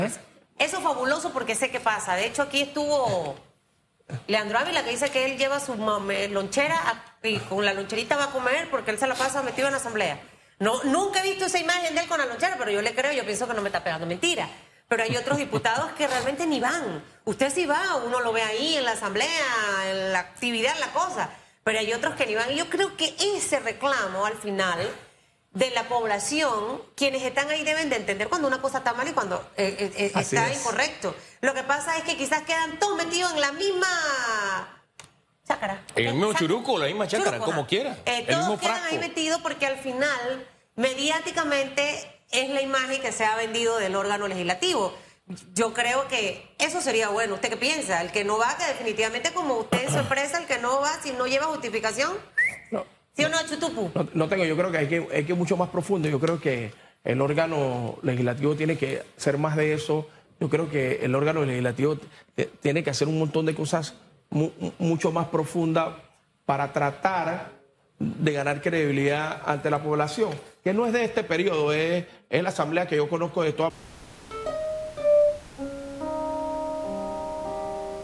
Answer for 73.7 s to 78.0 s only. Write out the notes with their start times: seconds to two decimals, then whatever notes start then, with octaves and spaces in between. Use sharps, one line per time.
74.31 A4
74.46 D#5
74.97 D5
75.58 C#4
76.01 D#4
76.84 G3
77.45 G4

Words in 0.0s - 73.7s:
¿Eh? Eso es fabuloso porque sé qué pasa. De hecho, aquí estuvo Leandro Ávila que dice que él lleva su lonchera y con la loncherita va a comer porque él se la pasa metido en la asamblea. No, nunca he visto esa imagen de él con la lonchera, pero yo le creo, yo pienso que no me está pegando mentira. Pero hay otros diputados que realmente ni van. Usted sí va, uno lo ve ahí en la asamblea, en la actividad, en la cosa. Pero hay otros que ni van. Y yo creo que ese reclamo al final de la población, quienes están ahí deben de entender cuando una cosa está mal y cuando eh, eh, eh, está es. incorrecto. Lo que pasa es que quizás quedan todos metidos en la misma chácara. En el mismo churuco, la misma chácara, Churuco, como quiera. Eh, El todos mismo quedan frasco. ahí metidos porque al final, mediáticamente, es la imagen que se ha vendido del órgano legislativo. Yo creo que eso sería bueno. ¿Usted qué piensa? El que no va, que definitivamente como usted en su empresa, el que no va, si no lleva justificación, No, ¿sí o no, Chutupu? no, no tengo, yo creo que hay, que hay que ir mucho más profundo. Yo creo que el órgano legislativo tiene que ser más de eso. Yo creo que el órgano legislativo tiene que hacer un montón de cosas mu- mucho más profundas para tratar de ganar credibilidad ante la población, que no es de este periodo, es, es la asamblea que yo conozco de toda